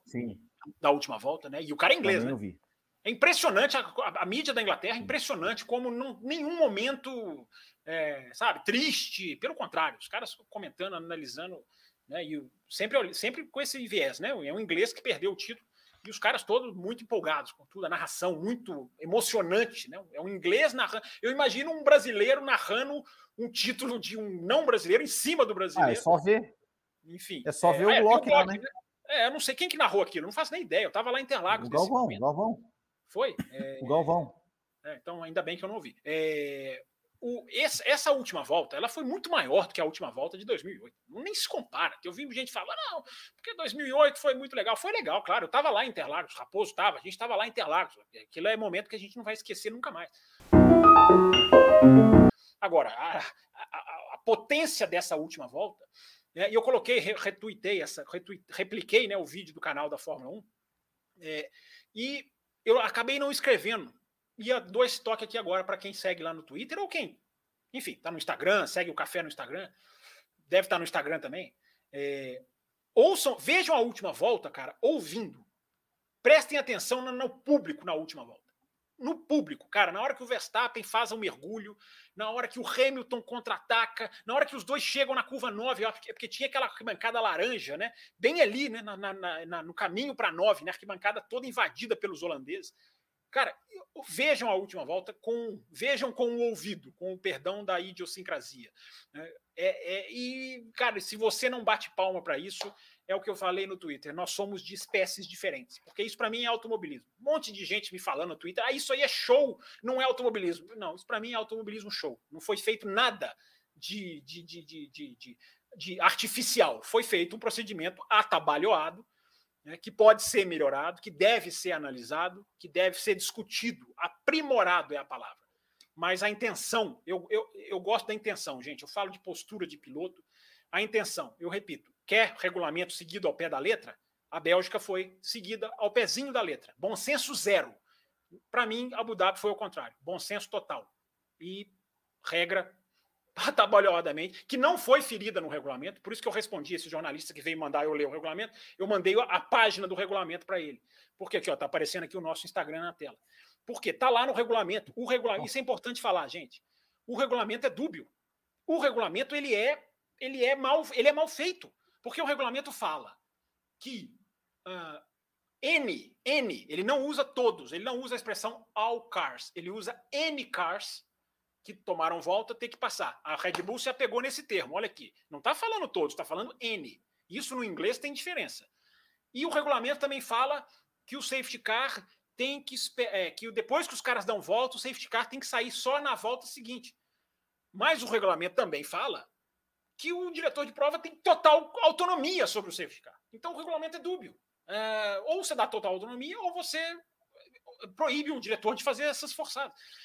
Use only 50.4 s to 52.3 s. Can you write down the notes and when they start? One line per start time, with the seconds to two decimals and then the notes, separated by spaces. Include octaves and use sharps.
50.53 B1
50.69 E4
50.84 D#6
50.96 A5
51.09 F#3
51.33 F7
51.53 C5
51.68 D#5
51.82 C3
51.96 A3
52.13 B1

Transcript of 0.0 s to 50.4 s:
Sim. Da última volta, né? E o cara é inglês, né? É impressionante a, a, a, mídia da Inglaterra, impressionante como em nenhum momento, é, sabe, triste. Pelo contrário, os caras comentando, analisando, né? E sempre, sempre com esse viés, né? É um inglês que perdeu o título e os caras todos muito empolgados com tudo, a narração muito emocionante, né? É um inglês narrando. Eu imagino um brasileiro narrando um título de um não brasileiro em cima do brasileiro. Ah, é só ver. Enfim. É só ver é, o bloco lá, né? É, eu não sei quem que narrou aquilo, não faço nem ideia. Eu tava lá em Interlagos. O Galvão, o Galvão. Foi? É... O Galvão. É, então, ainda bem que eu não ouvi. É o, esse, essa última volta ela foi muito maior do que a última volta de 2008. Nem se compara. Eu vi gente falar, não, porque 2008 foi muito legal. Foi legal, claro. Eu estava lá em Interlagos, o Raposo estava, a gente estava lá em Interlagos. Aquilo é momento que a gente não vai esquecer nunca mais.